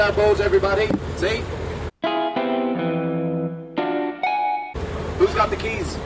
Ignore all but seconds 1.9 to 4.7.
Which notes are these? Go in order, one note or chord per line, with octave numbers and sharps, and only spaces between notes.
E4 F4 G#4
B3 C4 E4 G4
F2 E3
D4 F4 F#4
F#5 G#5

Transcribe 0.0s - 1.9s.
our boat, everybody. See?